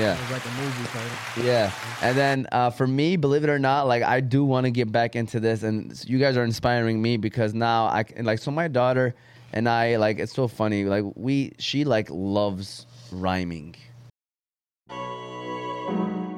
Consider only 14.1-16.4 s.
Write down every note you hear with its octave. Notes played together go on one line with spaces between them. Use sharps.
B1 C#5 B5
F#3 G#3 D#4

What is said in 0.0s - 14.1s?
Yeah. It's like a movie title. Yeah. And then uh, for me, believe it or not, like I do want to get back into this, and you guys are inspiring me because now I can, like so my daughter and I like it's so funny. Like we, she like loves rhyming.